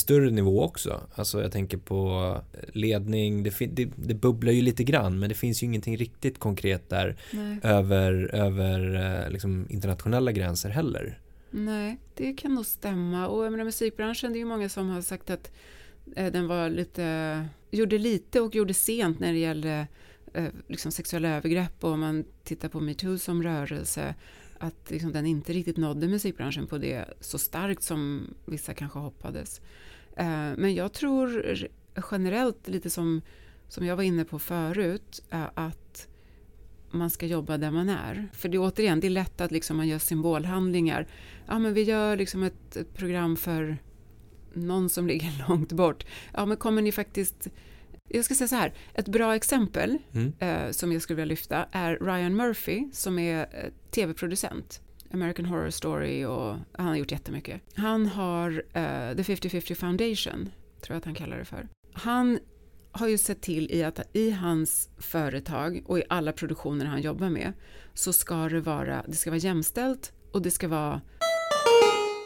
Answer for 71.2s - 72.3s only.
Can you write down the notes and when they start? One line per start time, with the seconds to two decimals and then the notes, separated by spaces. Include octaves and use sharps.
71.21 E5
71.51 D5
71.66 A#4
71.82 G#4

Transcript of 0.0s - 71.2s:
större nivå också? Alltså jag tänker på ledning, det, det, det bubblar ju lite grann men det finns ju ingenting riktigt konkret där över, över eh, liksom internationella gränser heller. Nej, det kan nog stämma och jag menar musikbranschen, det är ju många som har sagt att eh, den var lite, gjorde lite och gjorde sent när det gällde Eh, Eh, liksom sexuella övergrepp och om man tittar på metoo som rörelse att liksom den inte riktigt nådde musikbranschen på det så starkt som vissa kanske hoppades. Eh, men jag tror generellt, lite som, som jag var inne på förut, eh, att man ska jobba där man är. För det är återigen, det är lätt att liksom man gör symbolhandlingar. Ja, men vi gör liksom ett, ett program för någon som ligger långt bort. Ja, men kommer ni faktiskt... Jag ska säga så här, ett bra exempel Mm. eh, som jag skulle vilja lyfta är Ryan Murphy som är eh, tv-producent. American Horror Story och han har gjort jättemycket. Han har eh, The 50-50 Foundation, tror jag att han kallar det för. Han har ju sett till i att i hans företag och i alla produktioner han jobbar med så ska det vara, det ska vara jämställt och det ska vara